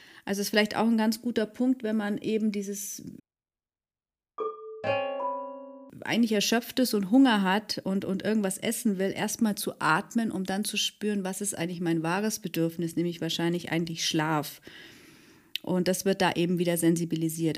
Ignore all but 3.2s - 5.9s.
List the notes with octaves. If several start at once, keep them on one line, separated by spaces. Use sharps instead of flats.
A4 D6
C4 C#4 D#5
B5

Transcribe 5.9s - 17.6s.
eigentlich erschöpftes und Hunger hat und, und irgendwas essen will, erstmal zu atmen, um dann zu spüren, was ist eigentlich mein wahres Bedürfnis, nämlich wahrscheinlich eigentlich Schlaf. Und das wird da eben wieder sensibilisiert.